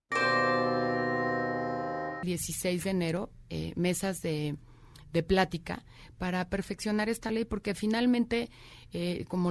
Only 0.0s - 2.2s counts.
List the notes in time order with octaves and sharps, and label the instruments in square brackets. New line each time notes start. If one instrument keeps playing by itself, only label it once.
[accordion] D#2 C4 [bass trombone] B2 [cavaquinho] C5 D5 [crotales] A#6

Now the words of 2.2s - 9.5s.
16 de enero, eh, mesas de, de plática para perfeccionar esta ley, porque finalmente, eh, como